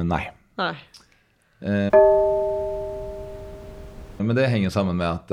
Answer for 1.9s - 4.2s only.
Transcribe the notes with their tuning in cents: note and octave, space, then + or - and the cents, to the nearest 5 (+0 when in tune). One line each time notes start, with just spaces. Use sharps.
G4 +15 D#5 +0 A5 -5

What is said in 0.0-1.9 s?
nei. Nei. Eh,